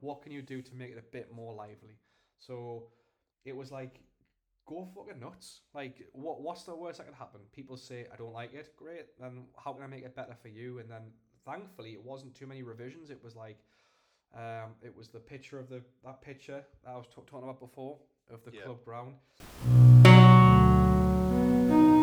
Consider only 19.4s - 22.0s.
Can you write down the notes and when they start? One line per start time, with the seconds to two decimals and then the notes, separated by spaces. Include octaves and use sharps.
19.62 B1
20.05 F#3
20.41 D2
21.30 B3
21.69 D#4